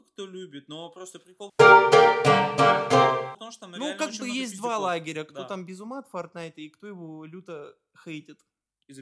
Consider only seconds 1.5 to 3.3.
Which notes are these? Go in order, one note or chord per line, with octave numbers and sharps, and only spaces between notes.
A#3 G4 A#4 D5
A#3 G4 A#4 D5
D3 G3 A#3 D4
D3 G3 A#3 D4
C3 A#3 G4 C5